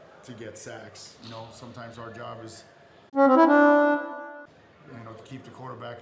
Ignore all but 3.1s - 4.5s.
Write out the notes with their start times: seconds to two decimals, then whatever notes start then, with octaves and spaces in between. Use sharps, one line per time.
3.15 C#4
3.26 C4
3.36 E4
3.47 D4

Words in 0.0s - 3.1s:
to get sacks. You know, sometimes our job is,